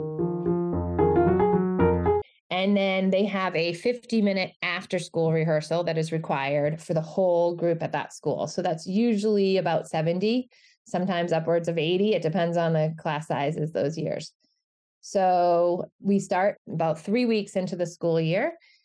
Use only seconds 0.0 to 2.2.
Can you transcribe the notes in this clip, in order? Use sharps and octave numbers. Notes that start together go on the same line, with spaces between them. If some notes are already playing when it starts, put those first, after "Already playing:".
Already playing: D#3
F3
F3
F2
D#3 G#4
F4
F#3 F#4
G#4
F#3
F2 A#4
G#4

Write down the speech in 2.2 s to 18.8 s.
And then they have a 50 minute after school rehearsal that is required for the whole group at that school. So that's usually about 70, sometimes upwards of 80. It depends on the class sizes those years. So we start about three weeks into the school year,